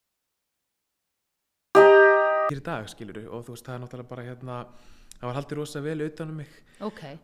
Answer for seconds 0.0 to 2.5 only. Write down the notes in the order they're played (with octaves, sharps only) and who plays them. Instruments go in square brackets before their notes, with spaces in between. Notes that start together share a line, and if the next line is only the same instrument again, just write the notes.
[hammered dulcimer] G4 D#5 A#5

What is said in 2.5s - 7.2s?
hér í dag skiluru og þú veist það er náttúrulega bara hérna það var haldið rosa vel utan um mig ok.